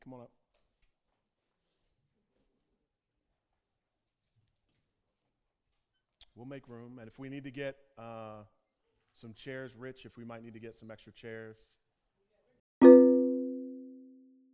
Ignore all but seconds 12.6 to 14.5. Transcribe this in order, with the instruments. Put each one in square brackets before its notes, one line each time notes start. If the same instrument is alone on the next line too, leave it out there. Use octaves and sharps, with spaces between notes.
[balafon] C4 F4 B4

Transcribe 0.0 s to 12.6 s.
Come on up. We'll make room. And if we need to get uh, some chairs, Rich, if we might need to get some extra chairs.